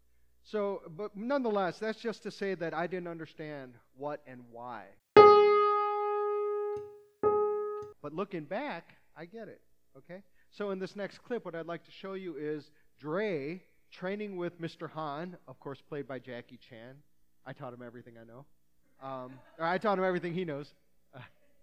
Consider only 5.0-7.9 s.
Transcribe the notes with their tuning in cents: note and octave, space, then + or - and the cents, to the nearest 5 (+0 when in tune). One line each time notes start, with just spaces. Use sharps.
G#4 -5
G#4 +10